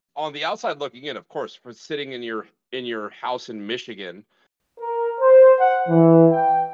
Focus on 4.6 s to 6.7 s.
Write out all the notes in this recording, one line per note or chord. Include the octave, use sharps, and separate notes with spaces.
A#4
C5
F#5
E3
G5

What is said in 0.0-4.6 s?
on the outside looking in, of course, for sitting in your in your house in Michigan,